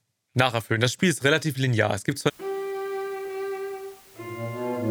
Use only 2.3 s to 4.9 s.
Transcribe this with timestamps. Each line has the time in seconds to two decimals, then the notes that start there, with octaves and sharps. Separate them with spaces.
2.40 G4
3.28 G4
4.17 A#2 F4
4.23 A2
4.31 A#2
4.46 B2
4.76 A2